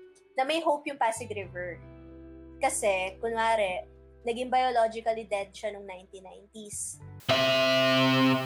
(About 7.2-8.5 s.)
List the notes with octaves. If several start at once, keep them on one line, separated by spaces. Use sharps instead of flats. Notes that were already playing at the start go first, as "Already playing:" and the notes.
C3 E5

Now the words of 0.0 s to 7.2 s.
na may hope yung Pasig River. Kasi kunwari, naging biologically dead siya nung 1990s.